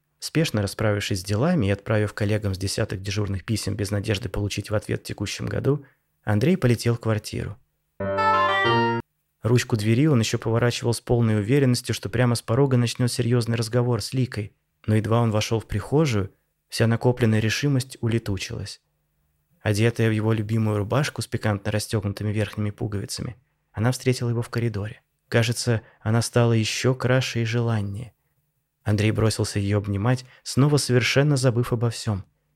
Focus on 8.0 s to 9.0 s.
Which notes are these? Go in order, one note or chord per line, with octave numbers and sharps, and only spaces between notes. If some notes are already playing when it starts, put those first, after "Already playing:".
Already playing: G2
A4
F4
G4
A#2 A#4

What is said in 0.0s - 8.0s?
Спешно расправившись с делами и отправив коллегам с десяток дежурных писем без надежды получить в ответ в текущем году, Андрей полетел в квартиру.